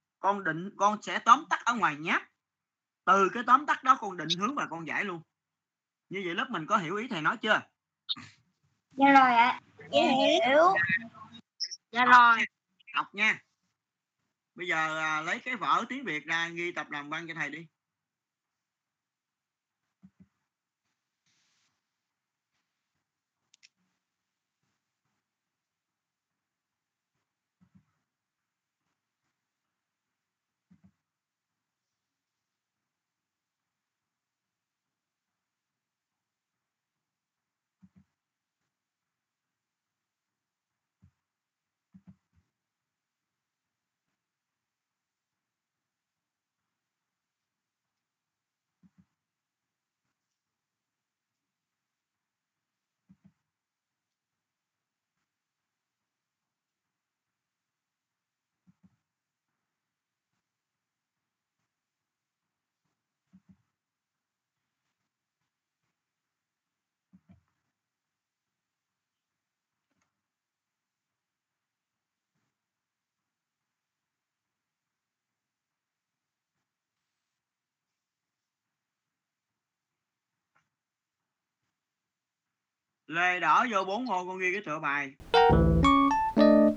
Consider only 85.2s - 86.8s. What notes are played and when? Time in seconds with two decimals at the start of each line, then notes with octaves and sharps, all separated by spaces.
85.34 A#4 F#5 G5 A#5
85.50 A1 D2 E3
85.83 C#4 C#6 D6
86.11 A5
86.37 A3 D4 D5 D#5